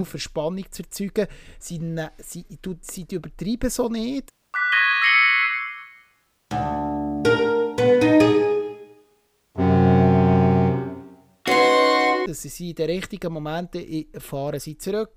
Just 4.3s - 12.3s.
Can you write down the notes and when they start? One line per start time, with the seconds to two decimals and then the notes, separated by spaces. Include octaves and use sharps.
4.54 D6 F#6 B6
4.72 C#6 D#6 G#6 A#6 D#7 G7
5.02 E6 A#6 C7 C#7 F#7 G7
6.51 D2
7.25 A#4
7.78 B3
8.01 D#4
8.20 G#4
9.56 F#2 C3
11.47 C#4 D#4 F#4 B4 C6